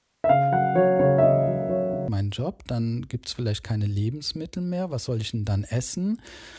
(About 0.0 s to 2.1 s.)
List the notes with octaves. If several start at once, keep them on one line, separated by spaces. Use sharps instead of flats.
E5
C#3 F5
F#3 F#5
F#3 C#5
C#3 C#5
E5
C#3 D#5
F#3
F#3 C#5
C#3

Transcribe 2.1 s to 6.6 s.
meinen Job, dann gibt es vielleicht keine Lebensmittel mehr. Was soll ich denn dann essen?